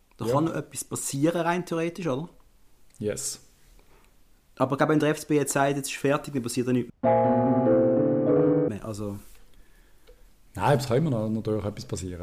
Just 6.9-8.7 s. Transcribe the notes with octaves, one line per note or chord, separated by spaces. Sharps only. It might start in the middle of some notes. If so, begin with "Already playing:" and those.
A#2 C5 E5 G#5
B2
C3
E4 A4 C5
D3
D3 G#4 B4 D#5
D#3
D3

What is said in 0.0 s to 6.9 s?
Da ja. kann noch etwas passieren, rein theoretisch, oder? Yes. Aber ich glaube, wenn der FCB jetzt sagt, jetzt ist fertig, dann passiert da nichts